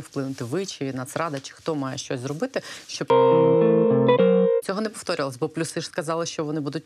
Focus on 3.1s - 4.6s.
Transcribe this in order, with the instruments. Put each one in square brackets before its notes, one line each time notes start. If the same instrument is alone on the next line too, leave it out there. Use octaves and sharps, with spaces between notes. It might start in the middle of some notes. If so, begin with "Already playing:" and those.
Already playing: [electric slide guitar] C3 A#4 C5
E3
A3
C3
B4
F#3 A#4 C5